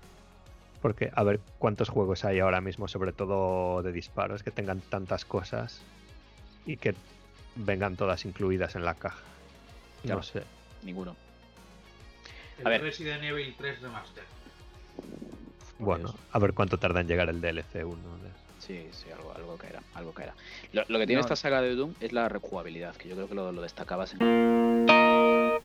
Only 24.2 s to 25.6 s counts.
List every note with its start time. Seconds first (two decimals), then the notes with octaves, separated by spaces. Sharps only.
24.21 A#3 F4
24.89 A#4 D#5